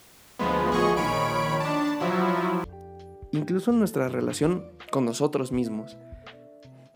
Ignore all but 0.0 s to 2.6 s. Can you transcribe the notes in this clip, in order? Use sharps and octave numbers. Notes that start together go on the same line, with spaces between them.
D2 F3 G#3 B3
A1 G#4 D#5 C#6
A#1 D#3 C#5 B5 D7
D4 A5
F3 F#3 E4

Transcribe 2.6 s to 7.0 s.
incluso en nuestra relación con nosotros mismos.